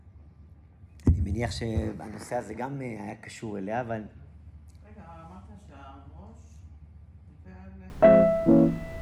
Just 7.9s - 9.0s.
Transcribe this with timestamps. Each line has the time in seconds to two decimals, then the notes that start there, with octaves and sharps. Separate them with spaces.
8.02 F3 G#3 C4 E5
8.46 E3 A#3 C#4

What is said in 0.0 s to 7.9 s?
אני מניח שהנושא הזה גם אה, היה קשור אליה, אבל רגע, אמרת שהראש.